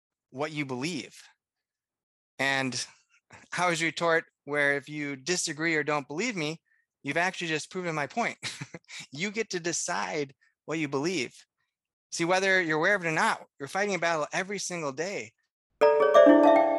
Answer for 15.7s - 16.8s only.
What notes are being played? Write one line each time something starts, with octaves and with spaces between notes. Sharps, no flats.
A4 D5 A#5
G#4 C#5
C5 D5 E5 D6
D4 E4
E5 F5 A5
G5